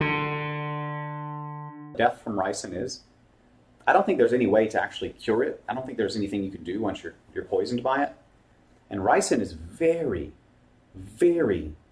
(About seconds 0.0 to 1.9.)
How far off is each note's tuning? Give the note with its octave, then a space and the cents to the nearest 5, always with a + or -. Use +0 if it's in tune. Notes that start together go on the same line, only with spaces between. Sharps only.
D3 +20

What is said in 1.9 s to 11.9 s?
death from ricin is? I don't think there's any way to actually cure it. I don't think there's anything you can do once you're, you're poisoned by it. And ricin is very, very,